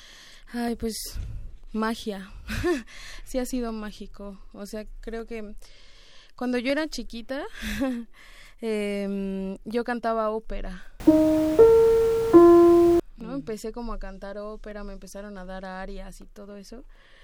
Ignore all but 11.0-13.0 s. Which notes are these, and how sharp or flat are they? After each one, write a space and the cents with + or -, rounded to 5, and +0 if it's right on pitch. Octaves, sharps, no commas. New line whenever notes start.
D#4 +5
A#4 -45
F4 -30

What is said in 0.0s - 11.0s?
Ay, pues magia. sí ha sido mágico. O sea, creo que cuando yo era chiquita, eh, yo cantaba ópera,